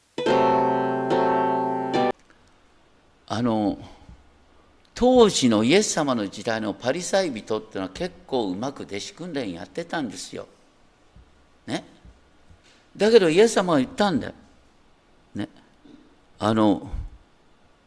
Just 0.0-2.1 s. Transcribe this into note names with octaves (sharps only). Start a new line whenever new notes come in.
B4
C3 F#3 A3 C5
C3 F#3 A3
B2 G3 B3 D5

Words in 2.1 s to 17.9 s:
あの当時のイエス様の時代のパリサイ人っていうのは結構うまく弟子訓練やってたんですよ。ね。だけどイエス様は言ったんだよ。ね。あの